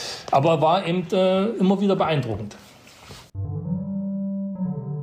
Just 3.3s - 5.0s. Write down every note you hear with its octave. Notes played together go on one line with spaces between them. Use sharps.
G2
D3
E3
F#3
G3
F#3
D3
C3
D3